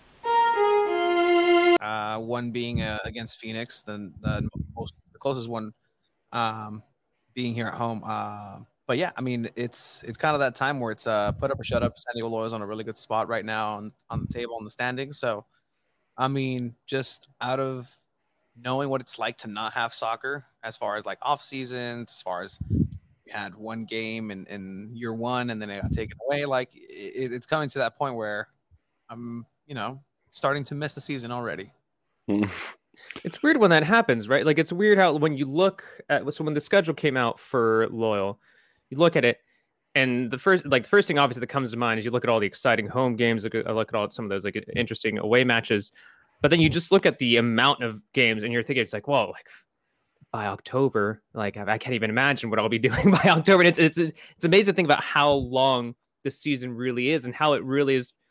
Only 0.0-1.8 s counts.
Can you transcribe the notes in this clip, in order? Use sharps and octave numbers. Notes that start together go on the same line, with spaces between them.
A#4
G#4
F4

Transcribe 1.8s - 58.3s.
Uh, one being uh, against Phoenix, then the most the closest one um, being here at home. Uh, but yeah, I mean, it's it's kind of that time where it's uh, put up or shut up. San Diego Loyal's on a really good spot right now on, on the table on the standings. So, I mean, just out of knowing what it's like to not have soccer, as far as like off seasons, as far as had one game in, in year one and then it got taken away, like it, it's coming to that point where I'm, you know, starting to miss the season already. it's weird when that happens, right? Like it's weird how when you look at so when the schedule came out for Loyal, you look at it, and the first like the first thing obviously that comes to mind is you look at all the exciting home games, look at, look at all some of those like interesting away matches, but then you just look at the amount of games and you're thinking it's like whoa, like by October, like I can't even imagine what I'll be doing by October. And it's it's it's amazing to think about how long the season really is and how it really is